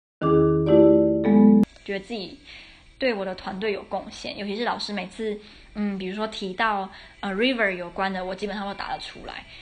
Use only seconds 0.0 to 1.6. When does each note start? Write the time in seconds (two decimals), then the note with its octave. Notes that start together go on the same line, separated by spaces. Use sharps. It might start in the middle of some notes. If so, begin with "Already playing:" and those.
0.21 E2 D#3 C#4 E4 G#4 D6
0.66 A3 E4 F4 G4 D5
1.24 F#3 G#3 B3 A4